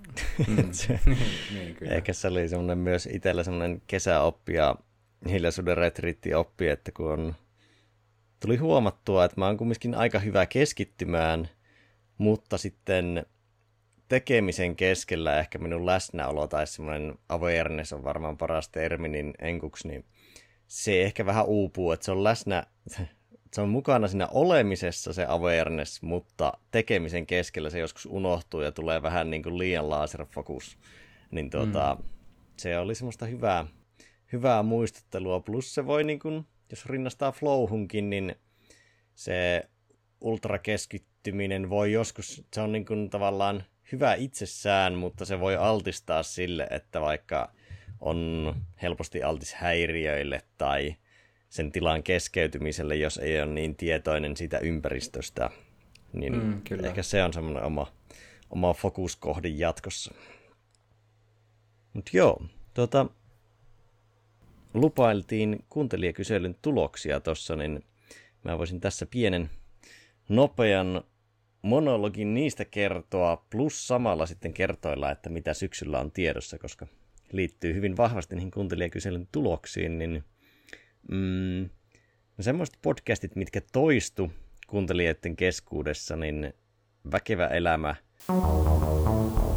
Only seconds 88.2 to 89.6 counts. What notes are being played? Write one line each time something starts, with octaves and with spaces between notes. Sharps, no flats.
F#3
D#2
D#2
D#2
A2
D#1